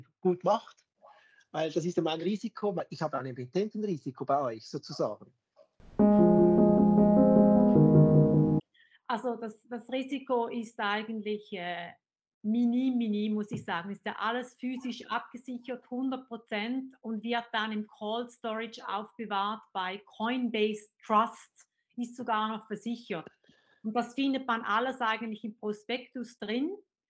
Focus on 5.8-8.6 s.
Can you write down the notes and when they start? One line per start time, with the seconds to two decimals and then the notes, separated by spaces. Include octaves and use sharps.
5.99 G#3
6.18 F3
6.38 F3
6.58 G#3
6.78 G#3
6.98 G#3
7.16 C4
7.36 G#3
7.56 B3
7.75 D#3
7.95 D#3
8.15 D#3
8.34 D#3